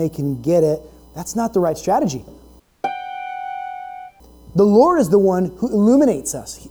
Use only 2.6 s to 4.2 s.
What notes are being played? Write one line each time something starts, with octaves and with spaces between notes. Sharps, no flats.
F#5 G5